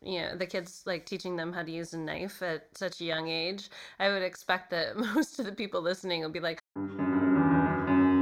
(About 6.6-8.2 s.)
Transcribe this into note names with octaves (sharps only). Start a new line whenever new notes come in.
G2
F#2
G2
F#2
E2
E2
F#2
F#2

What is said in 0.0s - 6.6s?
you know, the kids like teaching them how to use a knife at such a young age. I would expect that most of the people listening will be like,